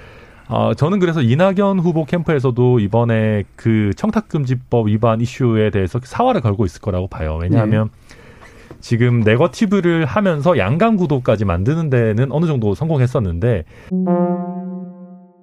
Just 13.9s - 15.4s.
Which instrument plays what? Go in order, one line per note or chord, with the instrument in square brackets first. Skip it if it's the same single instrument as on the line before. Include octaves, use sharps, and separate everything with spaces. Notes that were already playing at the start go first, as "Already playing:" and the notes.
Already playing: [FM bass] F#3
[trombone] F3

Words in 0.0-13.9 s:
어, 저는 그래서 이낙연 후보 캠프에서도 이번에 그 청탁금지법 위반 이슈에 대해서 사활을 걸고 있을 거라고 봐요. 왜냐하면 네. 지금 네거티브를 하면서 양강 구도까지 만드는 데는 어느 정도 성공했었는데